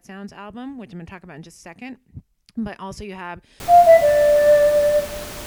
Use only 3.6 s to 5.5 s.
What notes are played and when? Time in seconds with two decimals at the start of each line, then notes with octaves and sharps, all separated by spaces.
3.70 F5
3.85 E5
4.01 D5